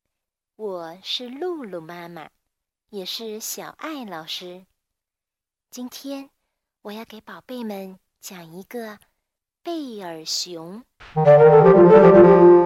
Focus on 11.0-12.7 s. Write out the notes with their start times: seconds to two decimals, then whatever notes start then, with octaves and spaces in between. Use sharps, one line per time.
11.16 D#3
11.26 D3 D5
11.39 A#4
11.44 D#3
11.51 A4
11.63 F3 G4
11.74 G3 F4
11.84 F3
11.89 G3 A4
12.02 F3 G4
12.12 G3 F4
12.23 F3 G4
12.40 F4